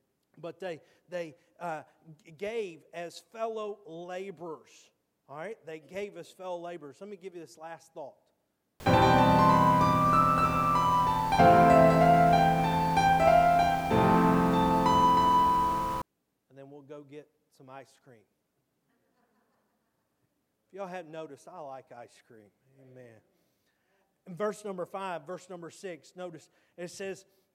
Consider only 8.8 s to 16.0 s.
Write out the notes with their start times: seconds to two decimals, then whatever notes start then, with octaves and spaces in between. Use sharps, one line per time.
8.86 E2 B2 G3 C4 G5
8.93 A5
9.02 G5
9.18 A5
9.39 C6
9.49 B5
9.81 D6
10.13 E6
10.38 E6
10.44 D6
10.75 B5
11.07 A5
11.32 G5
11.38 E2 C3 E3 A3 C4 F5
11.70 E5
11.90 E5
12.01 F5
12.33 G5
12.64 A5
12.97 G5
13.20 E5
13.27 F5
13.59 G5
13.90 C2 C3 F3 A3 C4 A5
14.53 A5
14.86 B5
15.17 B5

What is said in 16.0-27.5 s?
and then we'll go get some ice cream. If y'all hadn't noticed, I like ice cream. Amen. In verse number five, verse number six, notice it says,